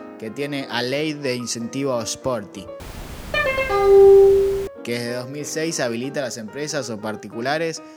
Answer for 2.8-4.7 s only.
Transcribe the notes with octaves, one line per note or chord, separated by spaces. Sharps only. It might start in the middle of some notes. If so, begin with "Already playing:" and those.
D5
C5
C5
G4